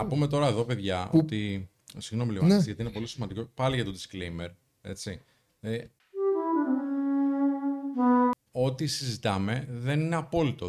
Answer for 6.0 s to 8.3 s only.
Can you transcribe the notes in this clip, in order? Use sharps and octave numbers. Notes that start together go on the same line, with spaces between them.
G4
E4
D4
C4
C#4
B3